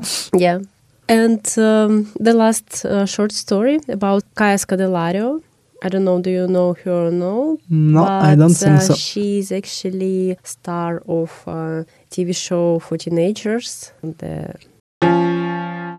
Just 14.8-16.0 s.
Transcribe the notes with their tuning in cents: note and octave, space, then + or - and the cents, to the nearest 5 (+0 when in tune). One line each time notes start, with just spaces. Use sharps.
F3 -15 C#4 +0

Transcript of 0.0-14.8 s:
Yeah. And um, the last uh, short story about Kaya Scodelario. I don't know, do you know her or no? no, I But, don't think uh, so. She's actually star of a TV show for teenagers, The